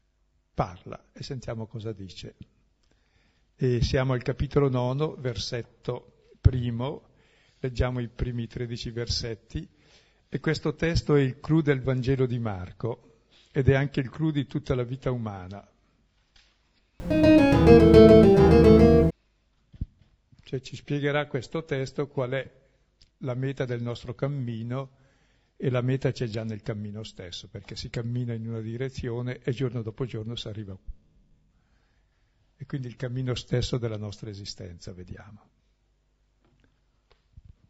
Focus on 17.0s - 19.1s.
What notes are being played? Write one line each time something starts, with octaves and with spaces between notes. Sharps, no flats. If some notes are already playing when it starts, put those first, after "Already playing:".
Already playing: G#2 F3
D#4
D#4
C#4
D#2 C#3 E3 B3
A#3
A3
A3
A3
G3
D#2 C#3 E3 G3
A#3
A3
A#3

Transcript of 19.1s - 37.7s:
Cioè ci spiegherà questo testo qual è la meta del nostro cammino e la meta c'è già nel cammino stesso, perché si cammina in una direzione e giorno dopo giorno si arriva. E quindi il cammino stesso della nostra esistenza, vediamo.